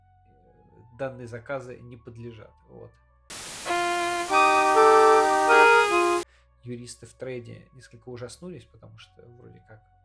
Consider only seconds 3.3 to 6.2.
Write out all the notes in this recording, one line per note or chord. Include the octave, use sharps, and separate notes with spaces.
F4
D#4 G4 D6 D#6
A4 D6
G#4 A#4 D#6
F4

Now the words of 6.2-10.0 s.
Юристы в трейде несколько ужаснулись, потому что вроде как